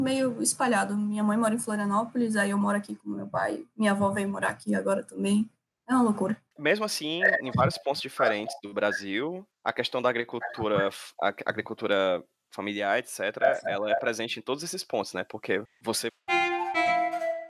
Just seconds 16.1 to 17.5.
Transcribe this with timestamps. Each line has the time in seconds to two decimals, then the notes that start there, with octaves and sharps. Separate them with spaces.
16.28 F4 G5
16.51 G5
16.59 A5
16.65 G5
16.75 E4 F5
17.12 F5
17.20 E5